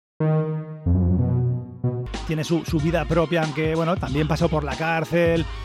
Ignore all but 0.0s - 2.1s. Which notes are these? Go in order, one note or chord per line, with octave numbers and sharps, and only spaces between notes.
D#3
F2
F#2
F2
F#2
B2
B2